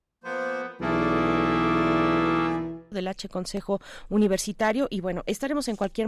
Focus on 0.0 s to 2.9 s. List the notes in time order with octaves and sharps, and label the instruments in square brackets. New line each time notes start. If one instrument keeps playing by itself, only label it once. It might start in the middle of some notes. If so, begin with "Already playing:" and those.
[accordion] F3 A#3 C5 [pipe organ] B3
[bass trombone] B1 [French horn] E3 [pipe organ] A3 A#3 E4 [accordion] G#4 D5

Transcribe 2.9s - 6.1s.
del H Consejo Universitario. Y bueno, estaremos en cualquier